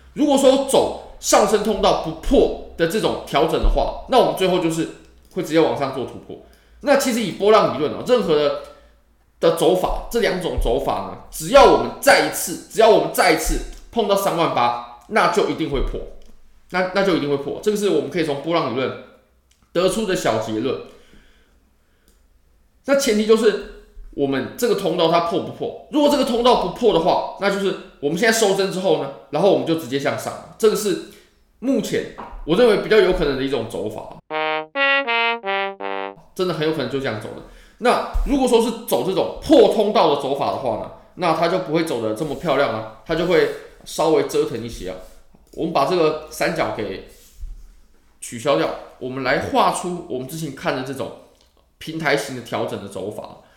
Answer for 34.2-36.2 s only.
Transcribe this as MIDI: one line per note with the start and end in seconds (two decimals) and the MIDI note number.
34.30 34.58 51
34.76 34.98 61
35.06 35.32 58
35.45 35.68 55
35.80 36.07 43